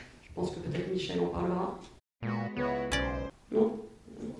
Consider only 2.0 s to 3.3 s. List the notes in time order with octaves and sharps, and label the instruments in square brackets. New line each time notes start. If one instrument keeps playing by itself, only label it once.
[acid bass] A#2 [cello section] G#3 B3 F#4
[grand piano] C#2 B4 [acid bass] B3 [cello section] E4 F#4 C#5
[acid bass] B1 [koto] C#4 D5 [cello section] C5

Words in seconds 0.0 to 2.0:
Je pense que peut-être Michel en parlera.